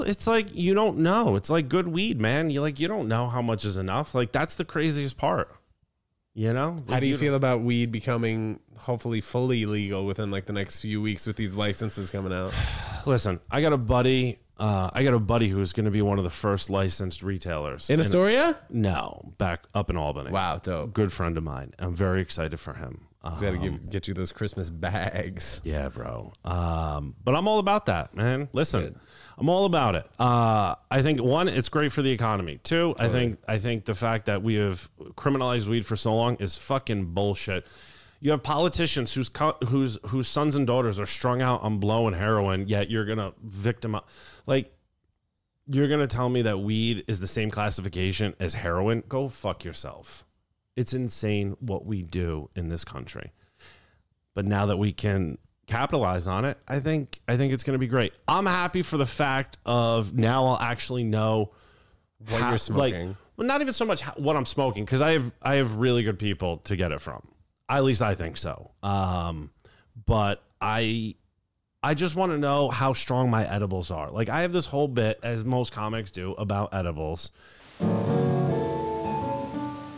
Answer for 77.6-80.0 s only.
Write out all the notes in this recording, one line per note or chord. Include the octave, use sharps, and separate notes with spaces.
A2 D#3 F3 F#3 A3 D4
C#3 E3 F3 A#3 F#4
D#2 E4 A4
D2 G#5 A5
B2 C#4
D4